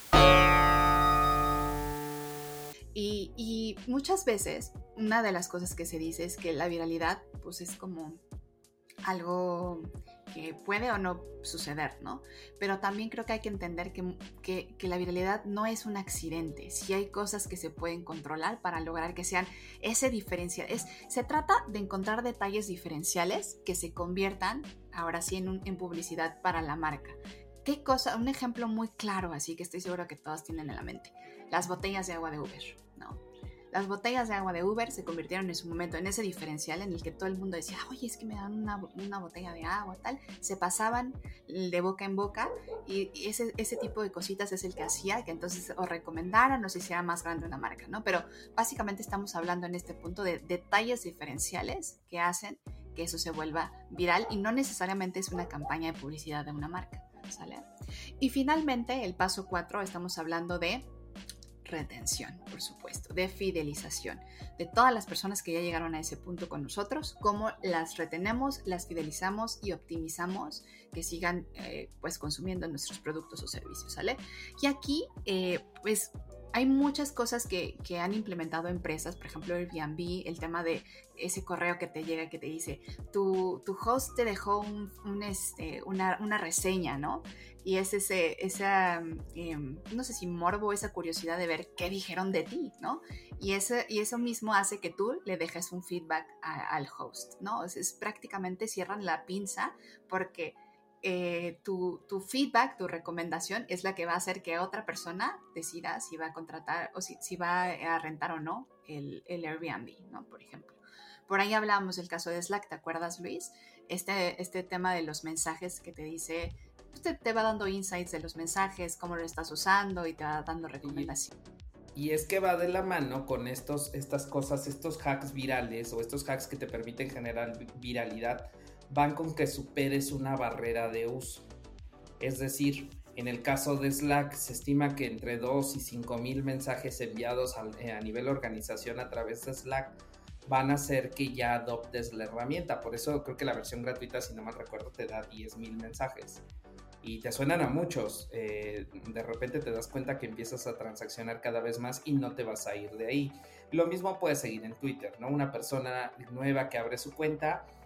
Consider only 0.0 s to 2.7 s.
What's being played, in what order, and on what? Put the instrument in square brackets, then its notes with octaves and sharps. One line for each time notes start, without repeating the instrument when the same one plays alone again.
[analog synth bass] F#1 [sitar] D3 [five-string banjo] F3 A#3 C#5 [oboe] D#6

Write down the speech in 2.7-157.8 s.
Y, y, muchas veces una de las cosas que se dice es que la viralidad pues es como algo que puede o no suceder, ¿no? Pero también creo que hay que entender que, la viralidad no es un accidente, si hay cosas que se pueden controlar para lograr que sean ese diferencial. Es, se trata de encontrar detalles diferenciales que se conviertan, ahora sí, en, en publicidad para la marca. ¿Qué cosa? Un ejemplo muy claro, así que estoy seguro que todos tienen en la mente. Las botellas de agua de Uber, ¿no? Las botellas de agua de Uber se convirtieron en su momento en ese diferencial en el que todo el mundo decía, oye, es que me dan una, una botella de agua, tal. Se pasaban de boca en boca y, ese, ese, tipo de cositas es el que hacía que entonces o recomendaran o se hiciera más grande una marca, ¿no? Pero básicamente estamos hablando en este punto de detalles diferenciales que hacen que eso se vuelva viral y no necesariamente es una campaña de publicidad de una marca. ¿Sale? Y finalmente, el paso 4, estamos hablando de retención, por supuesto, de fidelización, de todas las personas que ya llegaron a ese punto con nosotros, cómo las retenemos, las fidelizamos y optimizamos que sigan eh, pues consumiendo nuestros productos o servicios, ¿sale? Y aquí eh, pues hay muchas cosas que, han implementado empresas, por ejemplo Airbnb, el tema de ese correo que te llega que te dice, tu, tu host te dejó un, este, una, reseña, ¿no? Y es ese, esa, em, no sé si morbo, esa curiosidad de ver qué dijeron de ti, ¿no? Y, ese, y eso mismo hace que tú le dejes un feedback al host, ¿no? Es, es prácticamente cierran la pinza porque eh, tu, feedback, tu recomendación es la que va a hacer que otra persona decida si va a contratar o si, si va a rentar o no el, el, Airbnb, ¿no? Por ejemplo. Por ahí hablábamos del caso de Slack, ¿te acuerdas, Luis? Este, este tema de los mensajes que te dice, pues, te, va dando insights de los mensajes, cómo lo estás usando y te va dando recomendaciones. Y es que va de la mano con estos, estas cosas, estos hacks virales o estos hacks que te permiten generar viralidad van con que superes una barrera de uso. Es decir, en el caso de Slack se estima que entre 2 y 5 mil mensajes enviados eh, a, nivel organización a través de Slack van a hacer que ya adoptes la herramienta. Por eso creo que la versión gratuita, si no mal recuerdo, te da 10 mil mensajes. Y te suenan a muchos. Eh, de repente te das cuenta que empiezas a transaccionar cada vez más y no te vas a ir de ahí. Lo mismo puede seguir en Twitter, ¿no? Una persona nueva que abre su cuenta